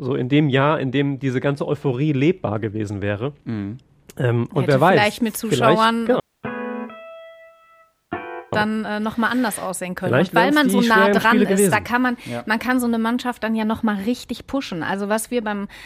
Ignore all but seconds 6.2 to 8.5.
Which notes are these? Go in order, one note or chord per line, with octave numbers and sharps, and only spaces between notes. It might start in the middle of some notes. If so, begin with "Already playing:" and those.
A3 B3 G#4 B4 C#5
E5
F4 F#4 A4 B4 G5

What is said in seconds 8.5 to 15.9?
dann äh, nochmal anders aussehen können. Vielleicht Und weil man so nah dran ist, gewesen. da kann man, Ja. man kann so eine Mannschaft dann ja nochmal richtig pushen. Also was wir beim